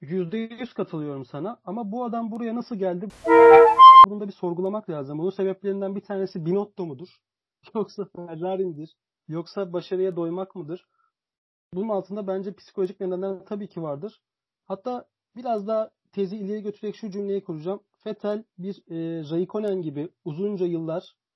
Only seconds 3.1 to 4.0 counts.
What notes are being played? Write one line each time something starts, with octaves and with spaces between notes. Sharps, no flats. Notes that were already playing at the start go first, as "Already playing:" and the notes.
E4 A#4 E5
F5
G5
A5
C6